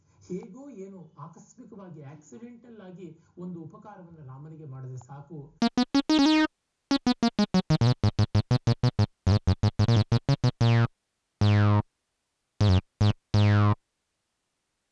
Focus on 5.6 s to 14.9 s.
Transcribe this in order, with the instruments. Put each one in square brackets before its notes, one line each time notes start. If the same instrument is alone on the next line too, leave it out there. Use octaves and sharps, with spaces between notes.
[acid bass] A#3
B3
C#4
D#4
C#4
D#4
C#4
B3
A#3
G#3
F#3
D#3
A#2
B2
G#2
G#2
G#2
B2
A#2
B2
G#2
F#2
G#2
F#2
G#2
G#2
A#2
G#2
A#2
C#3
B2
A#2
G#2
G#2
F#2
G#2
G#2